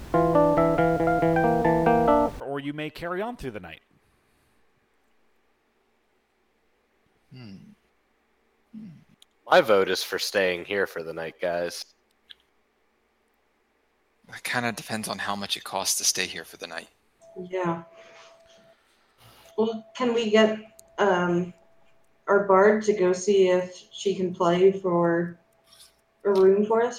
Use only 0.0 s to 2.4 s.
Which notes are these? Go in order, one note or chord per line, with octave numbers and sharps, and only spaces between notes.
E3 F4
D4 D5
E3 E5
E3 F5
E3
F5
E3
G5
A#3
E3 A5
A#3 G5
D4 E5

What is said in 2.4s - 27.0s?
or you may carry on through the night. My vote is for staying here for the night, guys. It kind of depends on how much it costs to stay here for the night. Yeah. Well, can we get um, our bard to go see if she can play for a room for us